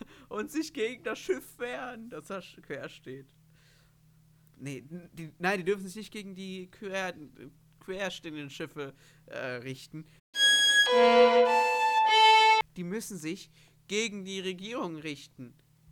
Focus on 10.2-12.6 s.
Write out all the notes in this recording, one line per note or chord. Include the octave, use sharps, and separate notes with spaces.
G#6
A#3 B4
A5
A4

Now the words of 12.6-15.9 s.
Die müssen sich gegen die Regierung richten,